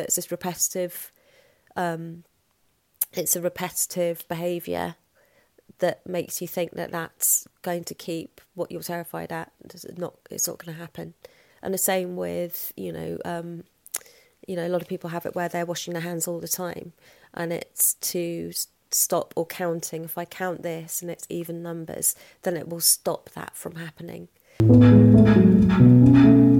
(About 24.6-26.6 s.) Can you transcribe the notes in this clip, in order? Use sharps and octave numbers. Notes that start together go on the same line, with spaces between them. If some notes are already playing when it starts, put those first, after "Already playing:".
Already playing: A2
B3
G#3
A3
F#3
F#3
B2
C#4
A3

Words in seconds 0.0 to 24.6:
it's this repetitive. Um, it's a repetitive behaviour that makes you think that that's going to keep what you're terrified at. It's not. It's not going to happen. And the same with you know, um, you know, a lot of people have it where they're washing their hands all the time, and it's to stop or counting. If I count this and it's even numbers, then it will stop that from happening.